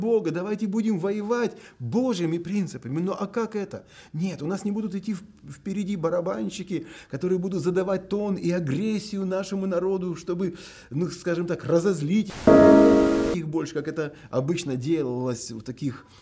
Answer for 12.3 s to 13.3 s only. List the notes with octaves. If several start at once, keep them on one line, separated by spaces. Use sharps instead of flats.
G#3 A#3 C#4 E4 D#5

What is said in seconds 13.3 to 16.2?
их больше, как это обычно делалось в таких